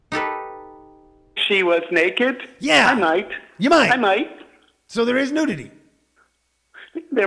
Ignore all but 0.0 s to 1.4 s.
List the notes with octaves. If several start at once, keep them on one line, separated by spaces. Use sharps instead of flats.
D#4 G4 A4 B4